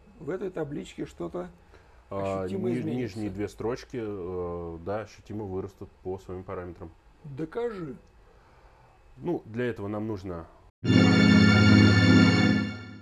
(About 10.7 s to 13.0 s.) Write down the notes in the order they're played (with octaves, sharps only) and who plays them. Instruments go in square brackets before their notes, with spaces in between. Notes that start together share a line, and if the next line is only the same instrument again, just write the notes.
[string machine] F2 G#2 B2 F6 A6 C#7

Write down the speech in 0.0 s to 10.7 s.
в этой табличке что-то а, Ощутимо ни- изменится. нижние две строчки, э, да, ощутимо вырастут по своим параметрам. докажи. Ну, для этого нам нужно